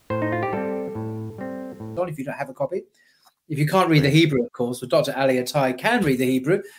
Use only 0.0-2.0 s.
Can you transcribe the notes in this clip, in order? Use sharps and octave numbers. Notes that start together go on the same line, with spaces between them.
A2 C5
D#4
F4
G4
G3 C4 A4
A2
G3 C4
A2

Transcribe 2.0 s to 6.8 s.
on if you don't have a copy if you can't read the Hebrew, of course, but Dr. Ali Ataie can read the Hebrew,